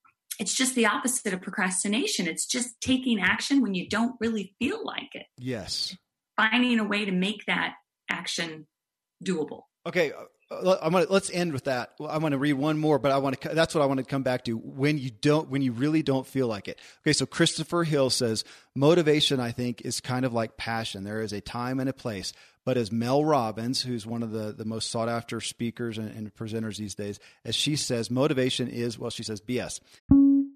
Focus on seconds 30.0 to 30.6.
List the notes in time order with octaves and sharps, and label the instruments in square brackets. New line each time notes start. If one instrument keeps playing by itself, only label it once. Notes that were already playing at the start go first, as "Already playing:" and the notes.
[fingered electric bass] C#4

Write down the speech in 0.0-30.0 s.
it's just the opposite of procrastination. It's just taking action when you don't really feel like it. Yes. Finding a way to make that action doable. Okay, I'm gonna let's end with that. I want to read one more, but I want to. That's what I want to come back to. When you don't, when you really don't feel like it. Okay, so Christopher Hill says motivation. I think is kind of like passion. There is a time and a place. But as Mel Robbins, who's one of the, the most sought after speakers and, and presenters these days, as she says, motivation is, well, she says BS